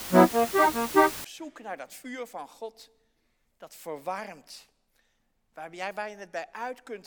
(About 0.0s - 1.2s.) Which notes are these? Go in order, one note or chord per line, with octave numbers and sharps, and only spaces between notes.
F#3 B3 E4
A#3
D#4 G4
A#3
D#4 G4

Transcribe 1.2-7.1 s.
zoek naar dat vuur van God dat verwarmt. Waar, jij, je het bij uit kunt